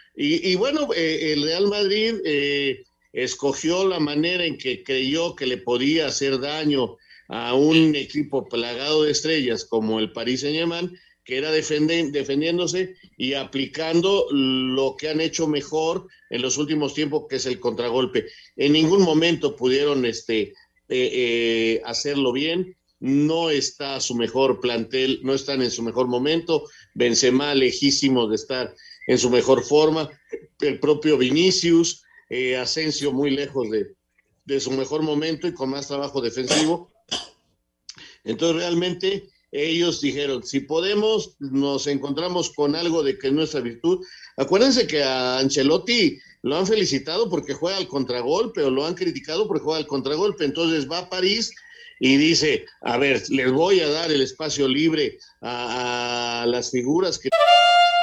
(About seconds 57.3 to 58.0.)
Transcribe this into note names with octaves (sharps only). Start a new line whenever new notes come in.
E5
D5
F5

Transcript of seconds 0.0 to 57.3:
Y, y bueno, eh, el Real Madrid eh, escogió la manera en que creyó que le podía hacer daño a un equipo plagado de estrellas como el Paris Saint-Germain, que era defendiéndose y aplicando lo que han hecho mejor en los últimos tiempos, que es el contragolpe. En ningún momento pudieron este, eh, eh, hacerlo bien. No está a su mejor plantel, no están en su mejor momento. Benzema lejísimo de estar en su mejor forma. El propio Vinicius, eh, Asensio muy lejos de, de su mejor momento y con más trabajo defensivo. Entonces realmente ellos dijeron, si podemos, nos encontramos con algo de que es nuestra virtud. Acuérdense que a Ancelotti lo han felicitado porque juega al contragolpe o lo han criticado porque juega al contragolpe. Entonces va a París y dice, a ver, les voy a dar el espacio libre a, las figuras que